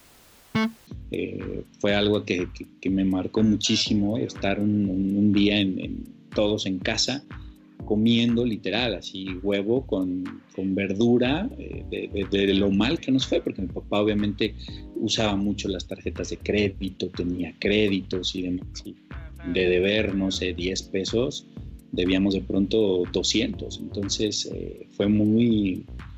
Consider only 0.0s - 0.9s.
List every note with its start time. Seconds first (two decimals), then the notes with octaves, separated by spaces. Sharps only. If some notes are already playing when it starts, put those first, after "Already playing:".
0.55 A3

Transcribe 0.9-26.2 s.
eh, fue algo que, me marcó muchísimo estar un, día todos en casa comiendo literal, así huevo con, con verdura, eh, de, lo mal que nos fue, porque mi papá obviamente usaba mucho las tarjetas de crédito, tenía créditos y demás. de deber, no sé, 10 pesos, debíamos de pronto 200. Entonces eh, fue muy